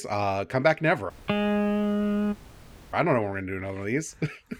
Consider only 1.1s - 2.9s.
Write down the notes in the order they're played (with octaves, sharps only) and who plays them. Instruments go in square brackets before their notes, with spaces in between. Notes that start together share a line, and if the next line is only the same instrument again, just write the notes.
[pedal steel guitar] G#3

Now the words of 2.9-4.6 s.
I don't know when we're gonna do another one of these.